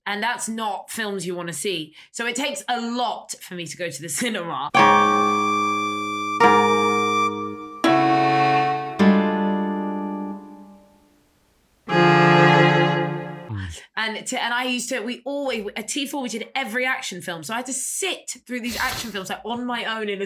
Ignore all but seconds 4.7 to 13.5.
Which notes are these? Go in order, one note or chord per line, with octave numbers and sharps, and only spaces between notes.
G#2 C#5 G5 D6
G#2 A#4 D6
C#3 A3 E4 F#4
G3 G#3 D4 F4 F#4 A4
D3 F3 G#4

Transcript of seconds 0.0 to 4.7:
And that's not films you want to see. So it takes a lot for me to go to the cinema.